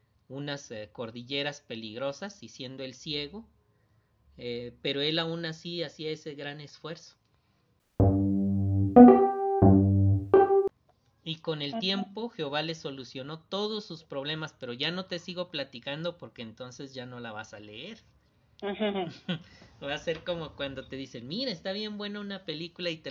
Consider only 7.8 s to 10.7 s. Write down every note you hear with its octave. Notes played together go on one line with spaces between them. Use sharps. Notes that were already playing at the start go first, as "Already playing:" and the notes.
G2
B3
G4
G2
G4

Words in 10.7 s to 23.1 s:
Y con el tiempo Jehová le solucionó todos sus problemas, pero ya no te sigo platicando porque entonces ya no la vas a leer. Va a ser como cuando te dicen, mira, está bien buena una película y te